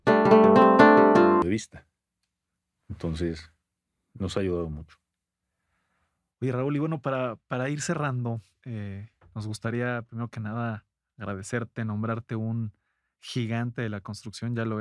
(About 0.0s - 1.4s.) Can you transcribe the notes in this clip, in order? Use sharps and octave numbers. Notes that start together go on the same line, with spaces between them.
G3 A3 D4
G3
A3
G2
C4
G2
G3 A3 D4
G3
G2 C4 F4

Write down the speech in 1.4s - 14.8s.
de vista. Entonces, nos ha ayudado mucho. Oye, Raúl, y bueno, para, para ir cerrando, eh, nos gustaría primero que nada agradecerte, nombrarte un gigante de la construcción, ya lo